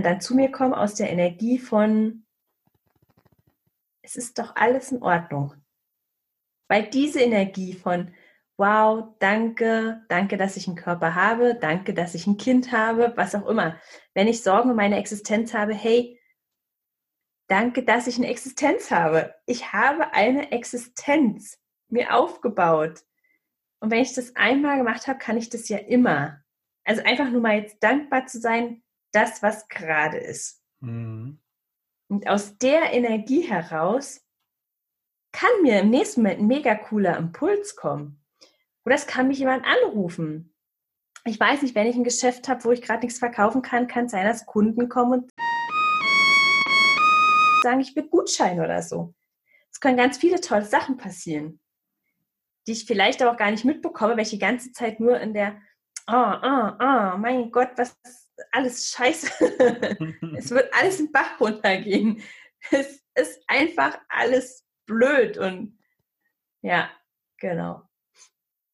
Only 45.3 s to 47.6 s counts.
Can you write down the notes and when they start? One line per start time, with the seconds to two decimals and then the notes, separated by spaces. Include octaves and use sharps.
45.40 A#5
45.72 D#6
46.04 C#6
46.69 C#6
47.01 D#6